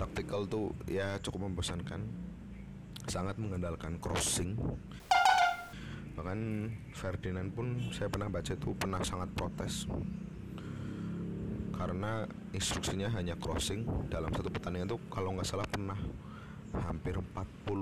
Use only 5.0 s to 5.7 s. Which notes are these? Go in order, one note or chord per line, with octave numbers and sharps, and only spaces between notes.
F5
F#5
F5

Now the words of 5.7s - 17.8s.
Bahkan Ferdinand pun saya pernah baca itu pernah sangat protes karena instruksinya hanya crossing. Dalam satu pertandingan tuh kalau nggak salah pernah hampir 40